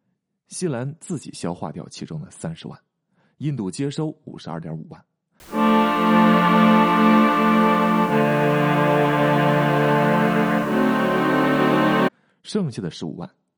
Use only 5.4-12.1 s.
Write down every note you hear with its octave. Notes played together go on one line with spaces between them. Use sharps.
F3 A3 D4
D3 F3 A3
D3 F#3 A3 C4 D#4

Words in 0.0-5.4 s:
西兰自己消化掉其中的三十万，印度接收五十二点五万，